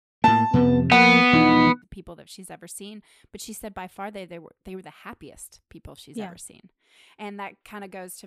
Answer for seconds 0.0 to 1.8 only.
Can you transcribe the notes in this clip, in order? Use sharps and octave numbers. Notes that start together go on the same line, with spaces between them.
A2 A#3 A5
F2 C3 F3 B3
F3 A#3 B3 F#5
E1 E3 F3 D#4